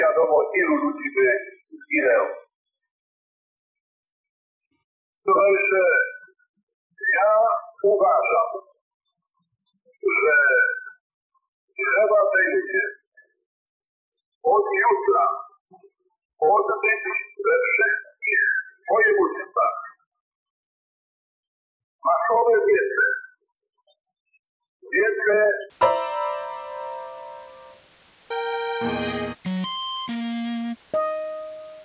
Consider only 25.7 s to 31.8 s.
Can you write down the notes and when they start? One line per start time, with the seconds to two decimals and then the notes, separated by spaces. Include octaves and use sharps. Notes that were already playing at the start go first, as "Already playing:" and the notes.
25.81 C5 D5 E5 A#5 B5 E6
28.30 A#4 G5
28.81 E2 A#2 G#4 D#5
29.46 F#3
29.64 C6
30.09 A#3
30.94 D#5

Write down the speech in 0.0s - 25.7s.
wiadomo ilu ludzi by zginęło. Towarzysze, ja uważam, że trzeba będzie od jutra odbyć we wszystkich województwach masowe wiece. Wiece